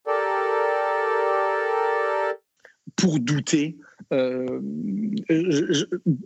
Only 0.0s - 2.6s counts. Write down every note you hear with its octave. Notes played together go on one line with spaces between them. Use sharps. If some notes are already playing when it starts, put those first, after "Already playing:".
G4 A4 A#4 D5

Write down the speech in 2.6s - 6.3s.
pour douter. ce,